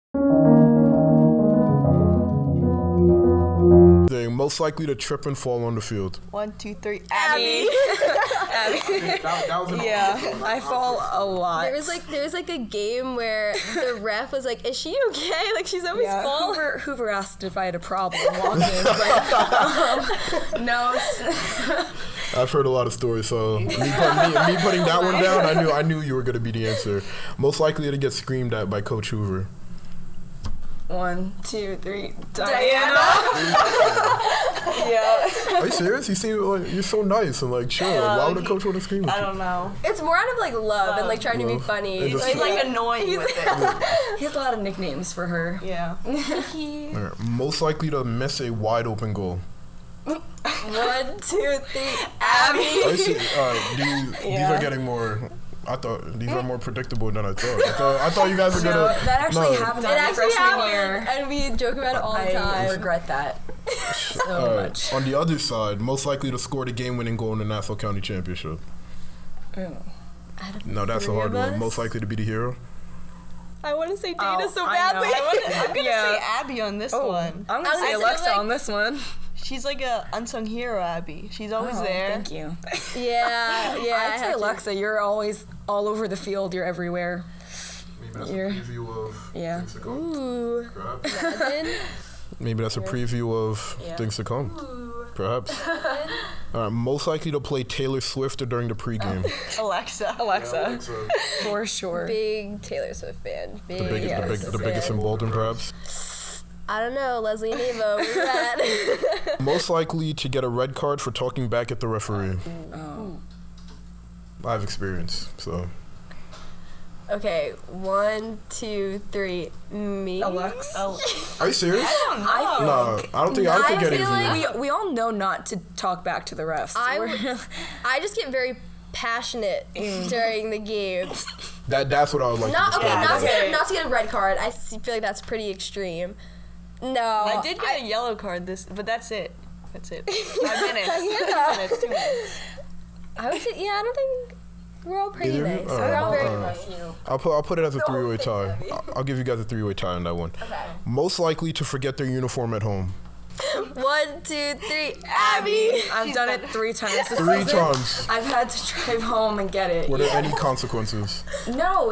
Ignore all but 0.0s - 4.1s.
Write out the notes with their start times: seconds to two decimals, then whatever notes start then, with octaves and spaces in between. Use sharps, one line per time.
0.14 C#4
0.30 D#3
0.45 A#3
0.61 D#3
0.76 C#4
0.92 D#3
1.07 A#3
1.23 D#3
1.39 G#3
1.53 B3
1.69 C#3
1.84 F2
2.00 G#3
2.16 B3
2.32 C#3
2.46 F2
2.62 B3
2.78 F2
2.93 F3
3.09 F2
3.24 B3
3.40 F2
3.55 F3
3.71 F2
3.86 F4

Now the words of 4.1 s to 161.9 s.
thing, most likely to trip and fall on the field. One, two, three. Abby. that, was yeah, I fall a lot. There was like there was like a game where the ref was like, "Is she okay? Like she's always yeah, falling." Hoover, Hoover asked if I had a problem walking, but um, no. s- I've heard a lot of stories, so me, put, me, me putting that one down, I knew I knew you were going to be the answer. Most likely to get screamed at by Coach Hoover. One, two, three. Diana. yeah. Are you serious? You seem like you're so nice and like chill. Like, why would a coach want to scream at I don't know. It's more out of like love and like trying to be funny. And just- Like, like annoying with it. He has a lot of nicknames for her. Yeah. All right, Most likely to miss a wide open goal. one, two, three. Abby. I see. All right, these, these are getting more. I thought these are more predictable than I thought. I thought, I thought you guys were No, gonna. that actually no. happened It actually happened, year. and we joke about it all the time. I regret that so All right, much. On the other side, most likely to score the game-winning goal in the Nassau County Championship. Oh. No, that's a hard one. Most likely to be the hero. I want to say Dana Oh, so I badly. know. I'm gonna Yeah. say Abby on this oh, one. I'm gonna I'm say say, Alexa like- on this one. She's like a unsung hero, Abby. She's always Oh, there. Thank you. yeah, yeah. I I'd say have to. Alexa, you're always all over the field. You're everywhere. Maybe that's You're- preview of Yeah. things to come. Ooh, imagine. Maybe that's a preview of Yeah. things to come. Ooh. Perhaps. All right, most likely to play Taylor Swift during the pregame. Oh. Alexa. Alexa, the for sure. Big Taylor Swift fan. Big, biggest, Taylor the, big, the biggest fan. in Baldwin, perhaps. I don't know, Leslie and Ava. Where you? Most likely to get a red card for talking back at the referee. Oh. I have experience, so. okay, one, two, three. Me. Alexa. Oh. Are you serious? I feel No, I don't think I don't I think feel any of like you. we, we all know not to talk back to the refs. I I just get very passionate mm. during the game. That that's what I was like Not to okay, not to, get, not to get a red card. I feel like that's pretty extreme. No, I did get a yellow card this, but that's it. That's it. Five minutes. Yeah. Two minutes. Two minutes. I would say, yeah, I don't think we're all pretty Either nice. Alright, We're all very alright. I'll put I'll put it as a three way tie. I'll, I'll give you guys a three way tie on that one. Okay. Most likely to forget their uniform at home. One, two, three. Abby. I've done it three times. This Three season. times. I've had to drive home and get it. Were there any consequences? No,